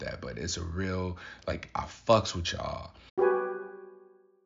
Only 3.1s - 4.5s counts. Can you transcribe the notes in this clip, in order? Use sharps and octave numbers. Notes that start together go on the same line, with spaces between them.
F#4 G4 B4 G#5